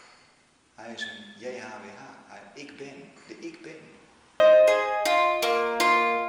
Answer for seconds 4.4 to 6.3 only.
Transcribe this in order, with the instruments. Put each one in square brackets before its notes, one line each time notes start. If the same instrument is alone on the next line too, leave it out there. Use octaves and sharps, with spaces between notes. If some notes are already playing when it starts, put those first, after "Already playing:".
Already playing: [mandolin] C5 [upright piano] D#5
[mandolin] G#4
F4
A#3
F4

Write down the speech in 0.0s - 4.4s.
Hij is een JHWH. Hij, ik ben. De ik ben.